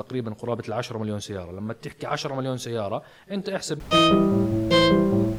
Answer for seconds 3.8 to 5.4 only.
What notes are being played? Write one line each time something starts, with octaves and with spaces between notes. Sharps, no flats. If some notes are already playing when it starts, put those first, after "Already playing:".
E3 D#5
G3
A2
A2
E3 C5
G3
A2